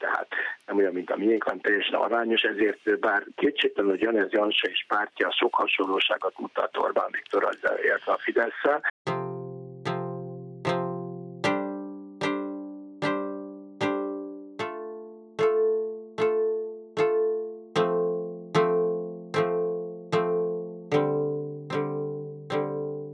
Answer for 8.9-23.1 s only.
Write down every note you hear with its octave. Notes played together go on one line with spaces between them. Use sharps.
C3 F3 C4
C3 F3 C4
C3 F3 C4
G3 D4 G4 C5
G3 D4 G4 C5
G3 D4 G4 C5
G3 D4 G4 C5
A3 F4 A4
A3 F4 A4
A3 F4 A4
A3 F4 A4
F3 A3 C4
F3 A3 C4
F3 A3 C4
F3 A3 C4
D3 G3 C4
D3 G3 C4
D3 G3 C4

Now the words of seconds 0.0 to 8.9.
tehát nem olyan, mint a miénk, hanem teljesen arányos, ezért bár kétségtelenül, hogy Janez Jansa és pártja sok hasonlóságot mutat Orbán Viktor azzal, illetve a fidesz